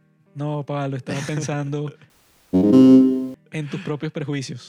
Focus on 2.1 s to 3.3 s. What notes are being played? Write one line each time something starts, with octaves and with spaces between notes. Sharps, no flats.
F#2
G#2
C3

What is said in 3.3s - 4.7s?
en tus propios prejuicios.